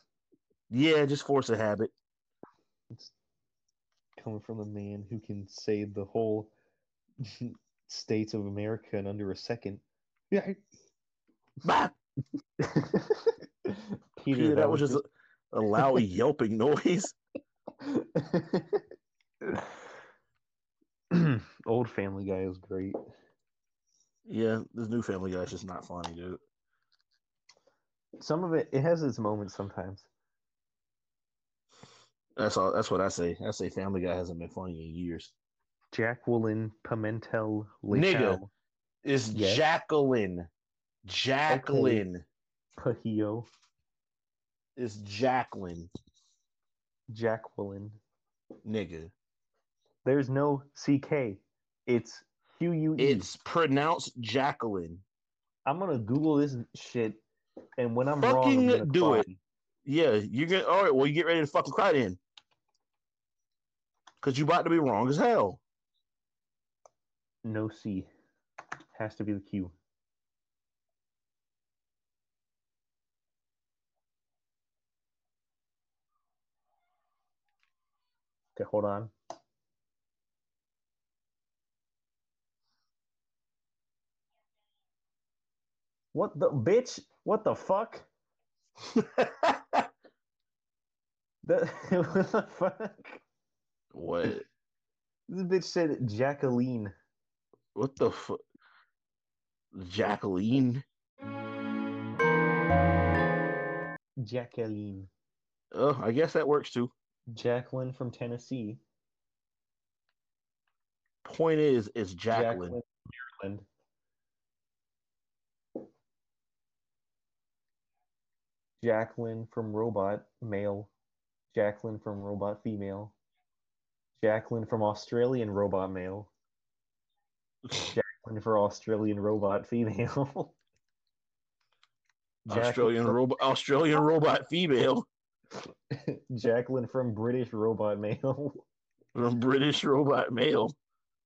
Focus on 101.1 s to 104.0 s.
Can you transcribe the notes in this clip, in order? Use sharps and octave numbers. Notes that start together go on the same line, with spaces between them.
A2 C#4
D3 E3 B3 A#4 A#5 C6 G6 C#7
F2 D#4 C#5 F5
G#4 C5 A6